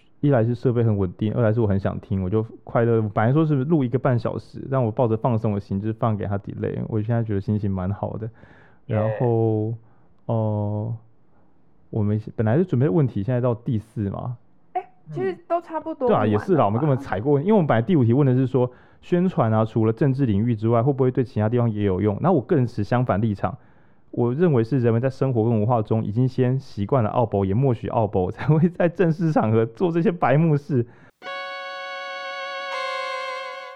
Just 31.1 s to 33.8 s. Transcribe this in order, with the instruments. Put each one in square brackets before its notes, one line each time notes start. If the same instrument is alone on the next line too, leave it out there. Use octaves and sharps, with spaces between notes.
[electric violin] C#5 F#5
[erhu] C5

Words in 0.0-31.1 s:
一来是设备很稳定，二来是我很想听，我就快乐。本来说是录一个半小时，让我抱着放松的心，就是放给他 delay。我现在觉得心情蛮好的。然后，哦 Yeah.、呃，我们本来是准备问题，现在到第四嘛？哎、欸，其实都差不多。对啊，也是啦，我们根本踩过，因为我们本来第五题问的是说宣传啊，除了政治领域之外，会不会对其他地方也有用？那我个人持相反立场。我认为是人们在生活跟文化中已经先习惯了奥博，也默许奥博， 才会在正式场合做这些白目事。